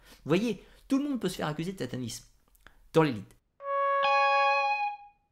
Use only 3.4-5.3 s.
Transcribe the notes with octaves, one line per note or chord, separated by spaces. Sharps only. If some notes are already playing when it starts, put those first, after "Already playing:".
C#5
G#5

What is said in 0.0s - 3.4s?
Vous voyez, tout le monde peut se faire accuser de satanisme dans l'élite.